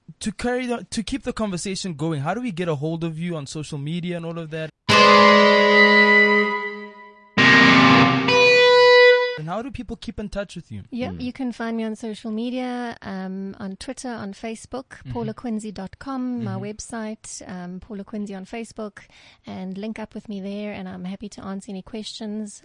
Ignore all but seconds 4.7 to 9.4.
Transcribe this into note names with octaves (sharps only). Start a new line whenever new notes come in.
G#3 B4 C5 D5 B5
C3 A#3
B4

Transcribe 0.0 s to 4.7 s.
to carry the, to keep the conversation going, how do we get a hold of you on social media and all of that?